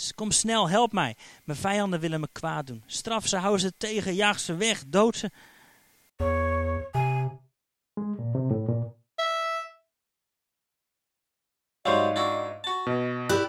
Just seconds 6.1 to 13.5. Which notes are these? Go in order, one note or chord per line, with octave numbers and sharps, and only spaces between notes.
E2 C#5
C3 G#5
G#3
A#2
C3
A2
A#2
E5
G#2 F#3 G3 C5 D#5 F5
D4 E4 F#4
F#4 A5
B2 D#5
E4 G4 D5 F#6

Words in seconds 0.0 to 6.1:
Kom snel, help mij. Mijn vijanden willen me kwaad doen. Straf ze, hou ze tegen, jaag ze weg, dood ze.